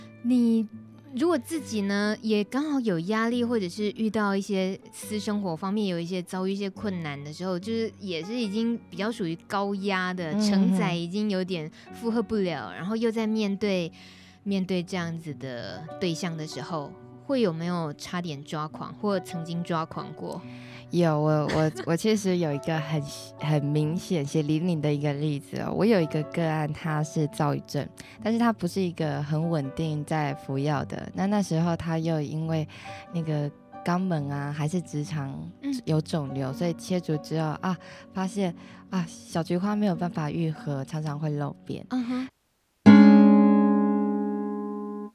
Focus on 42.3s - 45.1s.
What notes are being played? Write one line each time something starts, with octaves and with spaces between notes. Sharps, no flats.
G#3 C#4 D4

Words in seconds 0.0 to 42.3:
你。如果自己呢也刚好有压力，或者是遇到一些私生活方面有一些遭遇一些困难的时候，就是也是已经比较属于高压的承载，已经有点负荷不了，然后又在面对面对这样子的对象的时候，会有没有差点抓狂，或曾经抓狂过？有，我我 我其实有一个很很明显血淋淋的一个例子哦。我有一个个案，他是躁郁症，但是他不是一个很稳定在服药的。那那时候他又因为那个肛门啊还是直肠有肿瘤，所以切除之后啊，发现啊小菊花没有办法愈合，常常会漏便。嗯哼。